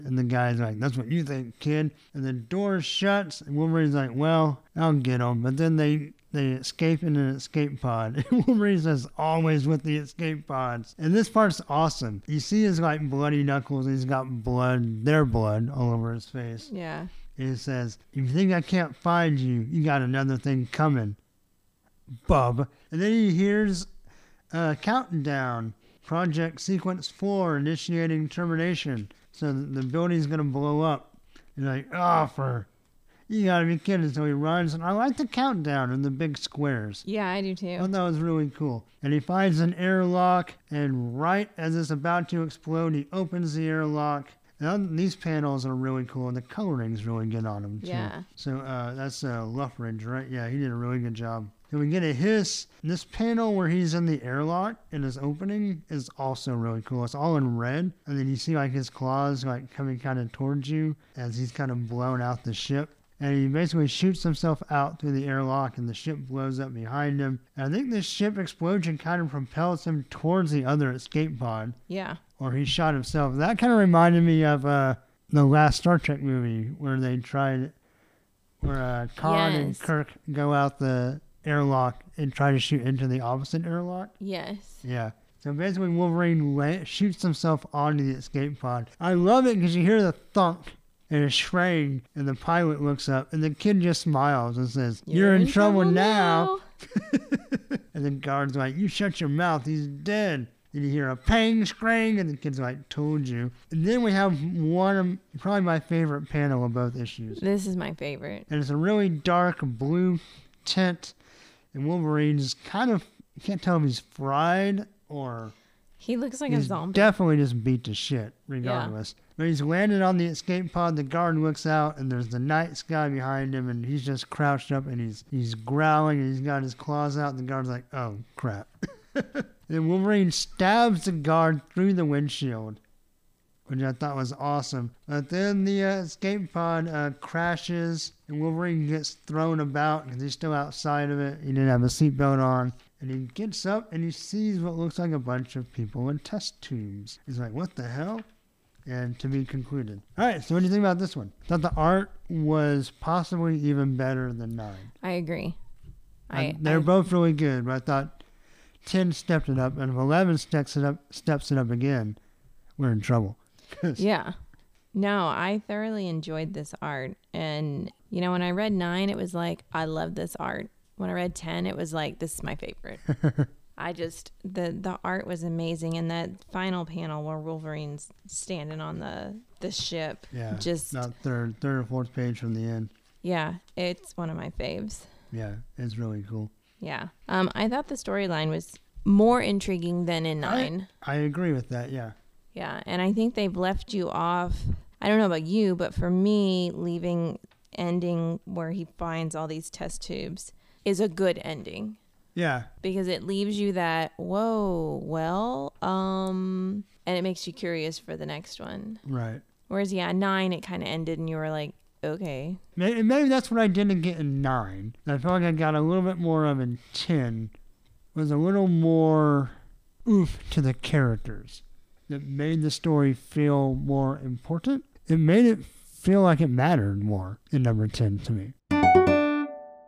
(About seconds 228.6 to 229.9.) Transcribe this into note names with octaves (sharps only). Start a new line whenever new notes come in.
D4
F#5
F#4
D4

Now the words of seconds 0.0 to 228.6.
And the guy's like, That's what you think, kid. And the door shuts, and Wolverine's like, Well, I'll get him. But then they. They escape in an escape pod. Wolverine says, always with the escape pods. And this part's awesome. You see his like bloody knuckles. He's got blood, their blood, all over his face. Yeah. It says, If you think I can't find you, you got another thing coming. Bub. And then he hears a countdown. Project Sequence 4 initiating termination. So the the building's going to blow up. You're like, oh, for. You gotta be kidding. So he runs. And I like the countdown and the big squares. Yeah, I do I too. thought that was really cool. And he finds an airlock, and right as it's about to explode, he opens the airlock. And these panels are really cool, and the coloring's really good on them too. Yeah. So uh, that's uh, Loughridge, right? Yeah, he did a really good job. Then we get a hiss. This panel where he's in the airlock and his opening is also really cool. It's all in red, and then you see like his claws like coming kind of towards you as he's kind of blown out the ship. And he basically shoots himself out through the airlock, and the ship blows up behind him. And I think this ship explosion kind of propels him towards the other escape pod, Yeah. or he shot himself. That kind of reminded me of uh, the last Star Trek movie where they tried, where uh, Khan and Kirk go out the airlock and try to shoot into the opposite airlock. Yes. Yeah. So basically, Wolverine la- shoots himself onto the escape pod. I love it because you hear the thunk and a shrang, and the pilot looks up, and the kid just smiles and says, "You're, in, trouble, now." And the guard's like, "You shut your mouth. He's dead." And you hear a pang, scrang, and the kid's like, "Told you." And then we have one of probably my favorite panel of both issues, This is my favorite. and it's a really dark blue tint, and Wolverine's kind of you can't tell if he's fried or He looks like a zombie. definitely just beat to shit, regardless. But he's landed on the escape pod. The guard looks out, and there's the night sky behind him, and he's just crouched up, and he's he's growling, and he's got his claws out. And the guard's like, "Oh crap!" and Wolverine stabs the guard through the windshield, which I thought was awesome. But then the uh, escape pod uh, crashes, and Wolverine gets thrown about because he's still outside of it. He didn't have a seatbelt on. And he gets up and he sees what looks like a bunch of people in test tubes. He's like, what the hell? And to be concluded. All right, so what do you think about this one? thought the art was possibly even better than 9. I agree. I, I, they're I- both really good, but I thought 10 stepped it up, and if 11 steps it up, steps it up again, we're in trouble. Yeah. No, I thoroughly enjoyed this art. And, you know, when I read nine, it was like, I love this art. When I read 10, it was like, this is my favorite. I just, the, the art was amazing. And that final panel where Wolverine's standing on the, the ship, Yeah, just, Not third, third or fourth page from the end. yeah, it's one of my faves. Yeah, it's really cool. Yeah. Um, I thought the storyline was more intriguing than in I- nine. I agree with that, yeah. Yeah, and I think they've left you off. I don't know about you, but for me, leaving ending where he finds all these test tubes is a good ending Yeah, because it leaves you that whoa, well, um, and it makes you curious for the next one. right. Whereas yeah, nine it kind of ended and you were like, okay, Maybe, maybe that's what I didn't get in 9. I feel like I got a little bit more of in 10. Was a little more oof to the characters. That made the story feel more important. It made it feel like it mattered more in number 10 to me.